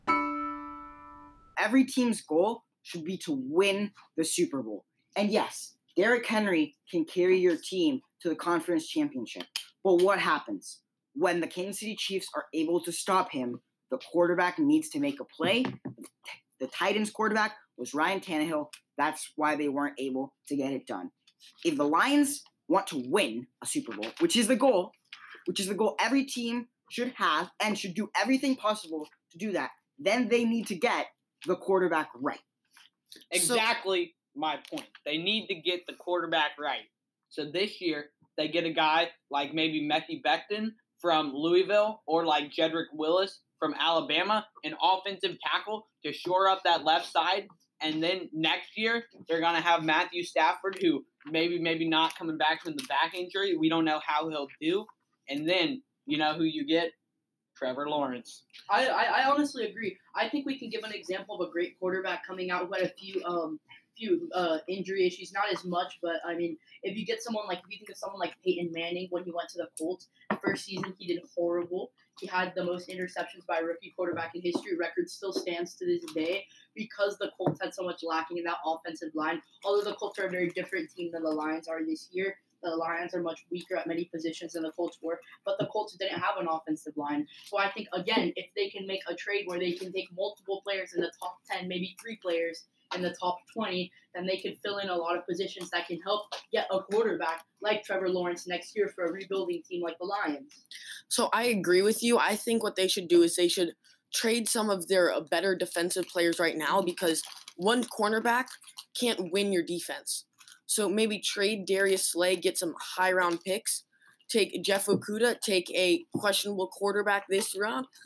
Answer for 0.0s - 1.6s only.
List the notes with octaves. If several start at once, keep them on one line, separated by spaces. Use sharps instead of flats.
D4 B5 E6 C#7